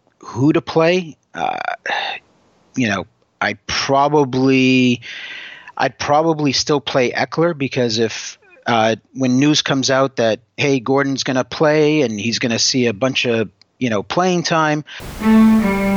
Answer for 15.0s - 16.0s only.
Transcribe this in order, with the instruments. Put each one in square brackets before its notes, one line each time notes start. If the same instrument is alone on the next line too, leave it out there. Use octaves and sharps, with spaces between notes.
[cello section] A3
G3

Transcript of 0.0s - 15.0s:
who to play uh, you know i probably i'd probably still play Ekeler because if uh, when news comes out that hey Gordon's going to play and he's going to see a bunch of you know playing time.